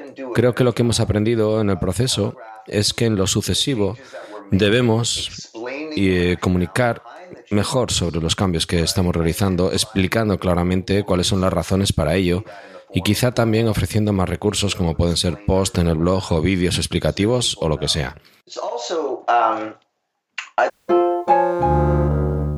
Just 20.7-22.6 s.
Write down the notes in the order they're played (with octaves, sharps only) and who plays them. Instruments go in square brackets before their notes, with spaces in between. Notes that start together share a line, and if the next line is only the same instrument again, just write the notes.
[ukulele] F4 A4 [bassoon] C5
[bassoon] F3 [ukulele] C#5 G#5 A5
[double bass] D2 [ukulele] G#5
[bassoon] F#2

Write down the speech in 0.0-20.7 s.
Creo que lo que hemos aprendido en el proceso es que en lo sucesivo debemos eh, comunicar mejor sobre los cambios que estamos realizando, explicando claramente cuáles son las razones para ello y quizá también ofreciendo más recursos como pueden ser posts en el blog o vídeos explicativos o lo que sea.